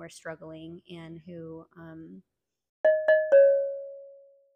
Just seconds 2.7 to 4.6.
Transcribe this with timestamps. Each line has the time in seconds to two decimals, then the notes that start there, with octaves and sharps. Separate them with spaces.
2.85 D#5
3.08 D#5
3.32 C#5